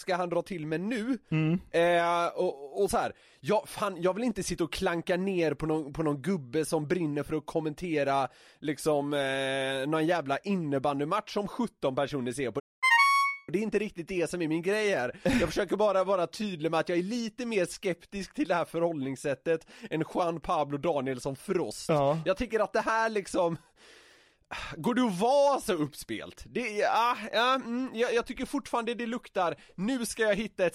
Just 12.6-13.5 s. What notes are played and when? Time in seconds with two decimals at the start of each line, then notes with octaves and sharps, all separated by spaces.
12.83 C6
12.90 A#5
12.98 C#6